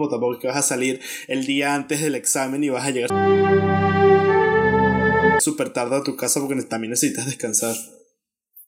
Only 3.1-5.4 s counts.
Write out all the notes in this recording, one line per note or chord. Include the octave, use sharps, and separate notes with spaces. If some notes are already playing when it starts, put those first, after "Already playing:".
Already playing: G2 E3 G3 G4
G4
E2 C3 G3 A4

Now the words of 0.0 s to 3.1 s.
pero tampoco que vas a salir el día antes del examen y vas a llegar